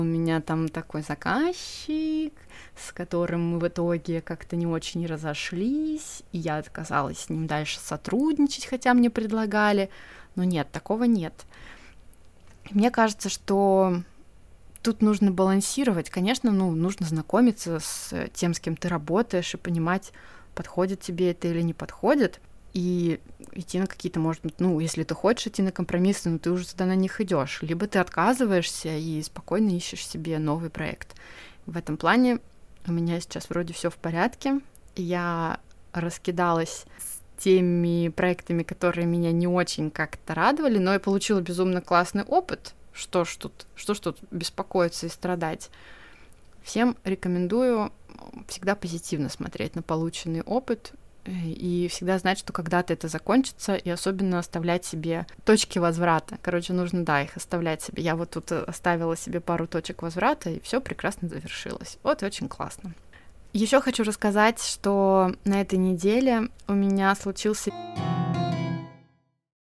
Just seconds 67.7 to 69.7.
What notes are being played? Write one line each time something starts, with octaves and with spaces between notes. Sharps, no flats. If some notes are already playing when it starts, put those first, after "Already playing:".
Already playing: A2 F4
F2 C3 E3 F#4
F4
E4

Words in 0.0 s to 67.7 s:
у меня там такой заказчик, с которым мы в итоге как-то не очень разошлись, и я отказалась с ним дальше сотрудничать, хотя мне предлагали, но нет, такого нет. Мне кажется, что тут нужно балансировать. Конечно, ну, нужно знакомиться с тем, с кем ты работаешь, и понимать, подходит тебе это или не подходит. И идти на какие-то, может быть, ну, если ты хочешь идти на компромиссы, но ты уже туда на них идешь. Либо ты отказываешься и спокойно ищешь себе новый проект. В этом плане у меня сейчас вроде все в порядке. Я раскидалась с теми проектами, которые меня не очень как-то радовали, но я получила безумно классный опыт, что ж тут, что ж тут беспокоиться и страдать. Всем рекомендую всегда позитивно смотреть на полученный опыт э, и всегда знать, что когда-то это закончится, и особенно оставлять себе точки возврата. Короче, нужно, да, их оставлять себе. Я вот тут оставила себе пару точек возврата, и все прекрасно завершилось. Вот очень классно. Еще хочу рассказать, что на этой неделе у меня случился